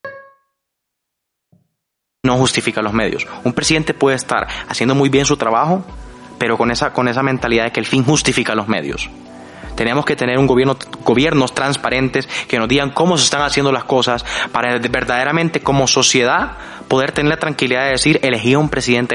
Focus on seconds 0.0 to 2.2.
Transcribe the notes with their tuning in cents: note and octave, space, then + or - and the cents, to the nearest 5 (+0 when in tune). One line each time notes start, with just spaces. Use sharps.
C#5 -20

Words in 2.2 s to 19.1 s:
no justifica los medios. Un presidente puede estar haciendo muy bien su trabajo, pero con esa, con esa mentalidad de que el fin justifica los medios. Tenemos que tener un gobierno, gobiernos transparentes que nos digan cómo se están haciendo las cosas para verdaderamente como sociedad poder tener la tranquilidad de decir elegí a un presidente,